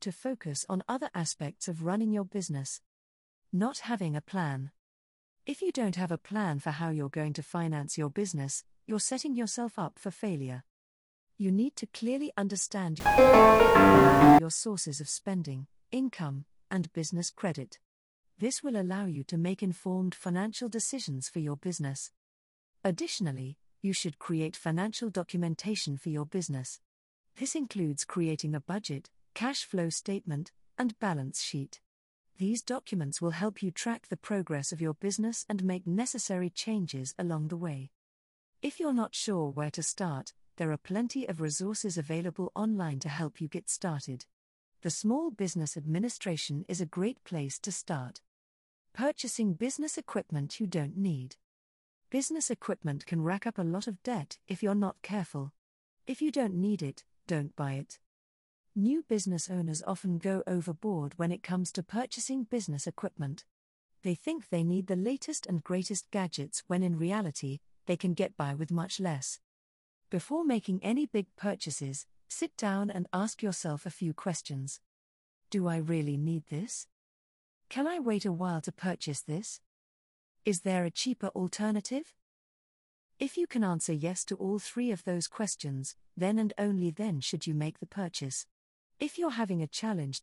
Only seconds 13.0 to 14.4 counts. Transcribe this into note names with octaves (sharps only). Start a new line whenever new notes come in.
G#5
C4
A3
A#4
G2
C#3
D3